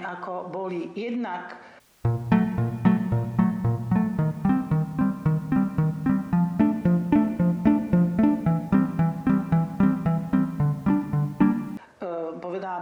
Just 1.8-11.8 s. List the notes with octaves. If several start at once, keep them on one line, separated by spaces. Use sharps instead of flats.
A#2
F#3 A3
A#2
F#3 A3
A#2
F#3 A3
A#2
F#3 A3
D#3
G3 C4
D#3
G3 C4
D#3
G3 C4
D#3
G3 C4
F3
A3 D4
F3
A3 D4
F3
A3 D4
F3
A3 D4
E3
G3 C4
E3
G3 C4
E3
G3 C4
E3
G3 C4
D3
G3 A#3 D4
D3
G3 A#3 D4